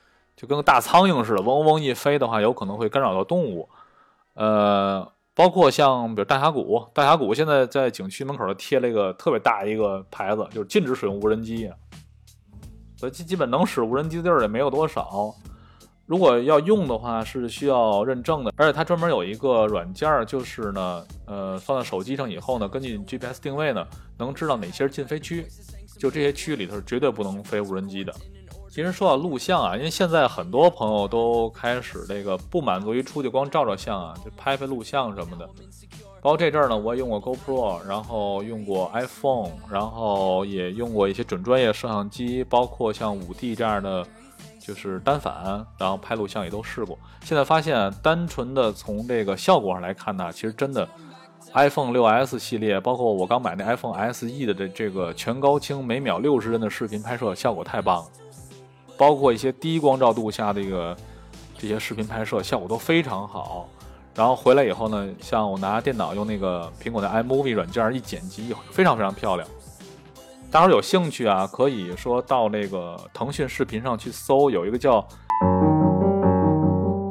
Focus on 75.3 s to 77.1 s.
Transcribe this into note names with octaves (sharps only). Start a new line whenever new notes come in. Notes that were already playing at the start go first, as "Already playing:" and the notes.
Already playing: A5 B5
F#2
D#3
F#2
G3
F#2
D#3
F#2
G3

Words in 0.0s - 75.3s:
就跟个大苍蝇似的，嗡嗡一飞的话，有可能会干扰到动物。呃，包括像比如大峡谷，大峡谷现在在景区门口贴了一个特别大一个牌子，就是禁止使用无人机。所以基基本能使无人机的地儿也没有多少。如果要用的话，是需要认证的，而且它专门有一个软件儿，就是呢，呃，放在手机上以后呢，根据 GPS 定位呢，能知道哪些是禁飞区，就这些区域里头是绝对不能飞无人机的。其实说到录像啊，因为现在很多朋友都开始这个不满足于出去光照照相啊，就拍拍录像什么的。包括这阵儿呢，我也用过 GoPro，然后用过 iPhone，然后也用过一些准专业摄像机，包括像五 D 这样的。就是单反，然后拍录像也都试过。现在发现，单纯的从这个效果上来看呢，其实真的，iPhone 6s 系列，包括我刚买那 iPhone SE 的这这个全高清每秒六十帧的视频拍摄效果太棒了。包括一些低光照度下的一个这些视频拍摄效果都非常好。然后回来以后呢，像我拿电脑用那个苹果的 iMovie 软件一剪辑，非常非常漂亮。大伙儿有兴趣啊，可以说到那个腾讯视频上去搜，有一个叫